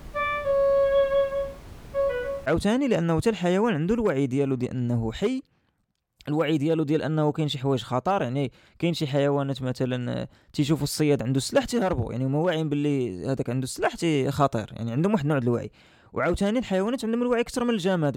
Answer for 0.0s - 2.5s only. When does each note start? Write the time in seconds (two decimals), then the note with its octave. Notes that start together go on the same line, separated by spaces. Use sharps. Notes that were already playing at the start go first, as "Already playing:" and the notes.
0.15 D5
0.45 C#5
1.94 C#5
2.09 B4
2.24 C#5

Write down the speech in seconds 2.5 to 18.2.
عاوتاني لأنه حتى الحيوان عنده الوعي ديالو ديال أنه حي الوعي ديالو ديال أنه كاين شي حوايج خطر يعني كاين شي حيوانات مثلا تيشوفوا الصياد عنده السلاح تيهربوا يعني هما واعيين باللي هذاك عنده السلاح تي خطير يعني عندهم واحد النوع الوعي. وعاوتاني الحيوانات عندهم الوعي أكثر من الجماد